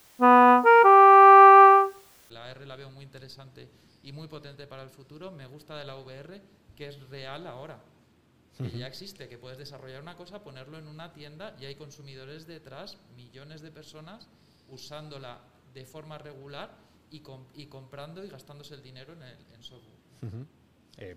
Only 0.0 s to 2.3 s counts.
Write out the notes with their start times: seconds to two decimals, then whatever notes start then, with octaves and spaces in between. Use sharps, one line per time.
0.21 B3
0.65 A#4
0.84 G4